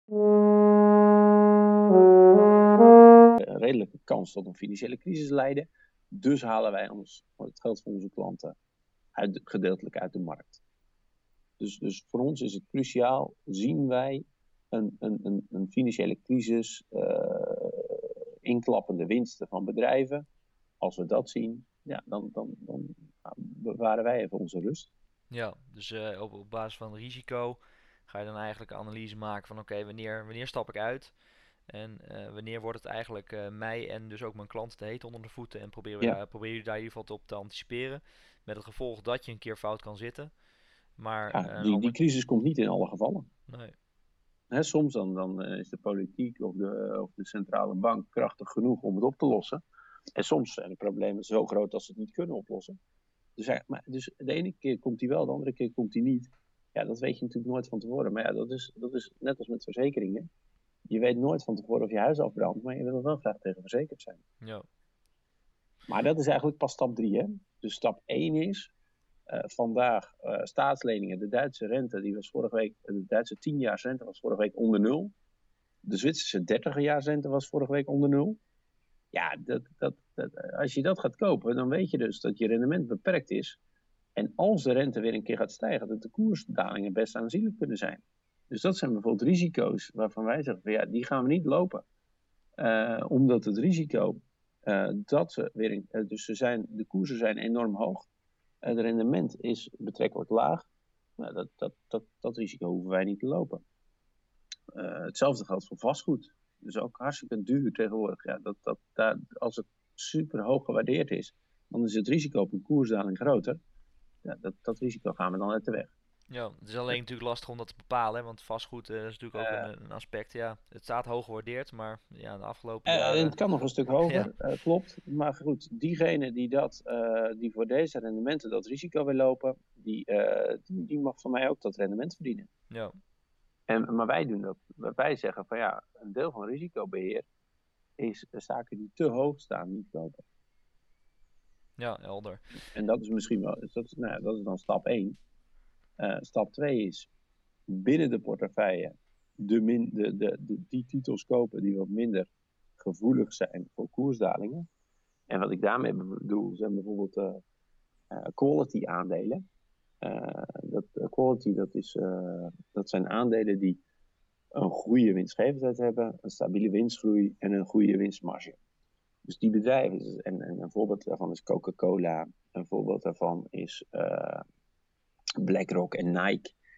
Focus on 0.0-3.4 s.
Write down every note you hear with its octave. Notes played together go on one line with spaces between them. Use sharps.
G#3
F#3
G#3
A#3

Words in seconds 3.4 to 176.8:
redelijke kans tot een financiële crisis leiden. Dus halen wij ons, het geld van onze klanten uit, gedeeltelijk uit de markt. Dus, dus voor ons is het cruciaal, zien wij een, een, een, een financiële crisis, uh, inklappende winsten van bedrijven. Als we dat zien, ja, dan, dan, dan bewaren wij even onze rust. Ja, dus uh, op, op basis van risico ga je dan eigenlijk een analyse maken van oké, wanneer, wanneer stap ik uit? En uh, wanneer wordt het eigenlijk uh, mij en dus ook mijn klanten te heet onder de voeten? En proberen we ja. daar, probeer je daar in ieder geval op te anticiperen. Met het gevolg dat je een keer fout kan zitten. Maar, ja, die, die crisis komt niet in alle gevallen. Nee. Soms dan, dan is de politiek of de, of de centrale bank krachtig genoeg om het op te lossen. En soms zijn de problemen zo groot dat ze het niet kunnen oplossen. Dus, maar, dus de ene keer komt hij wel, de andere keer komt hij niet. Ja, dat weet je natuurlijk nooit van tevoren. Maar ja, dat is, dat is net als met verzekeringen. Je weet nooit van tevoren of je huis afbrandt, maar je wil wel graag tegen verzekerd zijn. Ja. Maar dat is eigenlijk pas stap 3. Hè? Dus stap 1 is vandaag uh, staatsleningen. De Duitse rente, die was vorige week, de Duitse 10 jaar rente was vorige week onder nul. De Zwitserse 30 jaar rente was vorige week onder nul. Ja, dat, dat, dat, als je dat gaat kopen, dan weet je dus dat je rendement beperkt is. En als de rente weer een keer gaat stijgen, dat de koersdalingen best aanzienlijk kunnen zijn. Dus dat zijn bijvoorbeeld risico's waarvan wij zeggen, ja, die gaan we niet lopen. Omdat het risico dat ze weer, uh, dus ze zijn, de koersen zijn enorm hoog. Het rendement is betrekkelijk laag. Nou, dat, dat, dat, dat risico hoeven wij niet te lopen. hetzelfde geldt voor vastgoed. Dus ook hartstikke duur tegenwoordig. Ja, dat, dat, daar, als het super hoog gewaardeerd is, dan is het risico op een koersdaling groter. Ja, dat, dat risico gaan we dan uit de weg. Ja, het is alleen natuurlijk lastig om dat te bepalen, want vastgoed uh, is natuurlijk ook een, een, aspect. Ja, het staat hoog gewaardeerd, maar ja, de afgelopen uh, jaren... Het kan nog een stuk hoger, ja. uh, klopt. Maar goed, diegene die, dat, die voor deze rendementen dat risico wil lopen, die, die, die, mag van mij ook dat rendement verdienen. Ja. En, maar wij doen dat. Wij zeggen van ja, een deel van risicobeheer is zaken die te hoog staan niet kopen. Ja, helder. En dat is misschien wel, dat is, nou, dat is dan stap 1. Uh, stap 2 is binnen de portefeuille de de, de, de, die titels kopen die wat minder gevoelig zijn voor koersdalingen. En wat ik daarmee bedoel zijn bijvoorbeeld uh, uh, quality aandelen. dat, quality dat, is, dat zijn aandelen die een goede winstgevendheid hebben, een stabiele winstgroei en een goede winstmarge. Dus die bedrijven, en, en een voorbeeld daarvan is Coca-Cola, een voorbeeld daarvan is BlackRock en Nike.